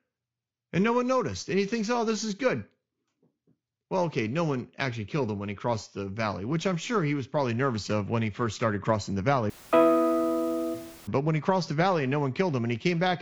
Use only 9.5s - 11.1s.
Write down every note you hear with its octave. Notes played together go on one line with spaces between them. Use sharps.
B3 E4 B4 E5 D#6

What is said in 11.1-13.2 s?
But when he crossed the valley and no one killed him, and he came back